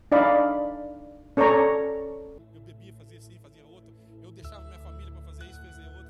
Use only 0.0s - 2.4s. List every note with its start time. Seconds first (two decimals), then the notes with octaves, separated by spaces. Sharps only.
0.12 D4 D#4 D5 D#5 F5 B5
1.37 C#4 A4 C#5 D5 A#5 C#6